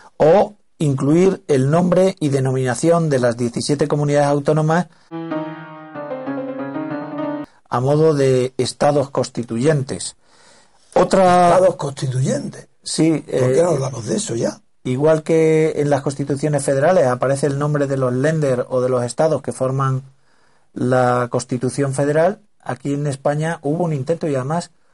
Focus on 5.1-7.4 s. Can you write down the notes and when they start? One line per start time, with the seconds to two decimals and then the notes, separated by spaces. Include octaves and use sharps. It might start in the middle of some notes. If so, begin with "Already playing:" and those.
Already playing: E3 E4
5.31 D#3 D#4
5.95 D3 D4
6.10 C4
6.26 C#3 C#4
6.37 C4
6.48 C4
6.58 C#3 C#4
6.74 D#3 D#4
6.90 D3 D4
7.01 D#3 D#4
7.11 D3 D4
7.18 D#4
7.22 D3 D4